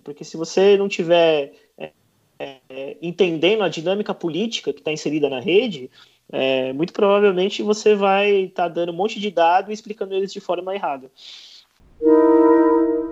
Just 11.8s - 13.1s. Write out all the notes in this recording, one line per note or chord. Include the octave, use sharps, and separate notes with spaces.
D#4 E4 A#4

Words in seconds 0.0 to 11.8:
Porque se você não tiver é, entendendo a dinâmica política que está inserida na rede, é, muito provavelmente você vai estar tá dando um monte de dados e explicando eles de forma errada.